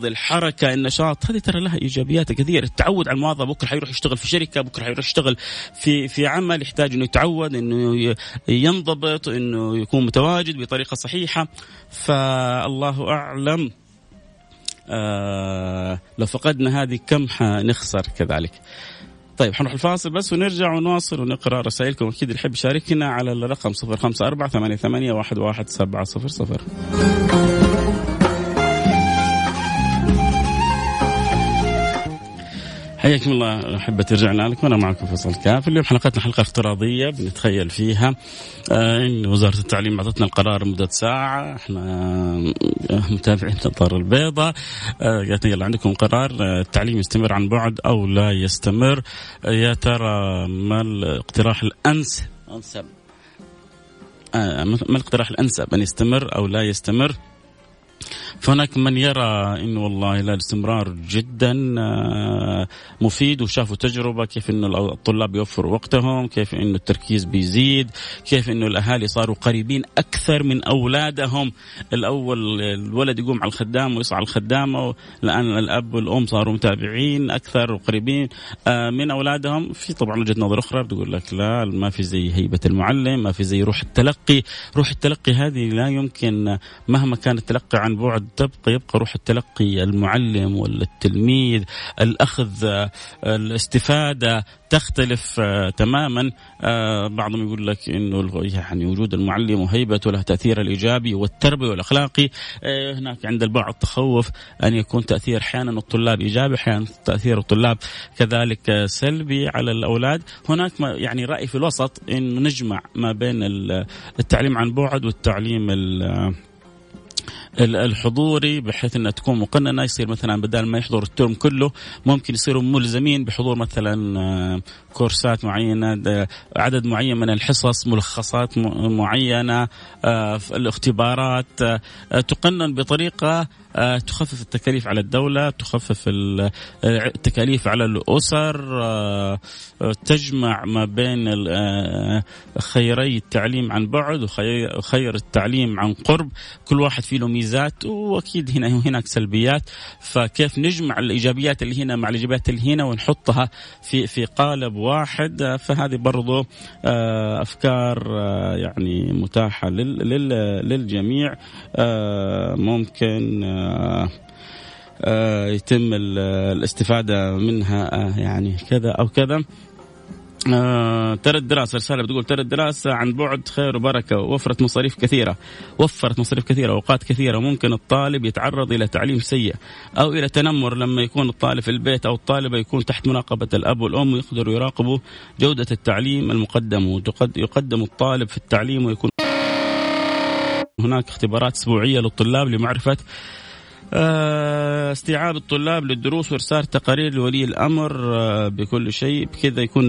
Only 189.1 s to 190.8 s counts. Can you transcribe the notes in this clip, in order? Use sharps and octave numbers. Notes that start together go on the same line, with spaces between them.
C#4 D#4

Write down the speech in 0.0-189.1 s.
الحركة النشاط هذه ترى لها إيجابيات كثيرة. التعود على المواظبة بكرة حيروح يشتغل في شركة بكرة حيروح يشتغل في في عمل يحتاج أنه يتعود أنه ينضبط أنه يكون متواجد بطريقة صحيحة. فالله أعلم آه لو فقدنا هذه كم حنخسر كذلك. طيب حنروح الفاصل بس ونرجع ونواصل ونقرأ رسائلكم. أكيد اللي يحب يشاركنا على الرقم 054 88 11700 حياكم الله احبة رجعنا لكم. أنا معكم فيصل كاف. اليوم حلقتنا حلقة افتراضية بنتخيل فيها. آه، إن وزارة التعليم أعطتنا القرار مده ساعة. إحنا آه، متابعين النظاره البيضاء. آه، قالت يلا عندكم قرار. التعليم يستمر عن بعد أو لا يستمر. يا ترى ما الاقتراح الأنسب؟ أنسب. ما الاقتراح الأنسب أن يستمر أو لا يستمر؟ فهناك من يرى انه والله لا الاستمرار جدا آه، مفيد وشافوا تجربة كيف انه الطلاب يوفروا وقتهم، كيف انه التركيز بيزيد، كيف انه الأهالي صاروا قريبين أكثر من أولادهم، الأول الولد يقوم على الخدام ويصعد على الخدامة، الان الأب والأم صاروا متابعين أكثر وقريبين آه، من أولادهم، في طبعا وجهة نظر أخرى تقول لك لا ما في زي هيبة المعلم، ما في زي روح التلقي، روح التلقي هذه لا يمكن مهما كان التلقي عن بعد تبقى يبقى روح التلقي المعلم ولا التلميذ الأخذ الاستفادة تختلف آه، تماما. آه، بعضهم يقول لك إنه يعني وجود المعلم وهيبته له تأثير الإيجابي والتربوي والأخلاقي. آه، هناك عند البعض تخوف أن يكون تأثير أحيانا الطلاب إيجابي أحيانا تأثير الطلاب كذلك سلبي على الأولاد. هناك يعني رأي في الوسط انه نجمع ما بين التعليم عن بعد والتعليم الحضوري بحيث إنها تكون مقننة يصير مثلا بدل ما يحضر الترم كله ممكن يصيروا ملزمين بحضور مثلا آه، كورسات معينة عدد معين من الحصص ملخصات معينة آه، الاختبارات آه، تقنن بطريقة تخفف التكاليف على الدولة تخفف التكاليف على الأسر تجمع ما بين خيري التعليم عن بعد وخير التعليم عن قرب. كل واحد فيه له ميزات وأكيد هنا وهناك سلبيات. فكيف نجمع الإيجابيات اللي هنا مع الإيجابيات اللي هنا ونحطها في في قالب واحد؟ فهذه برضو أفكار يعني متاحة للجميع. ممكن آه، يتم الاستفادة منها آه، يعني كذا أو كذا. آه ترى الدراسة رسالة بتقول ترى الدراسة عن بعد خير وبركة ووفرت مصاريف كثيرة وفرت مصاريف كثيرة أوقات كثيرة. ممكن الطالب يتعرض إلى تعليم سيء أو إلى تنمر لما يكون الطالب في البيت أو الطالبة يكون تحت مراقبة الأب والأم ويقدروا يراقبوا جودة التعليم المقدم. ويقدم الطالب في التعليم ويكون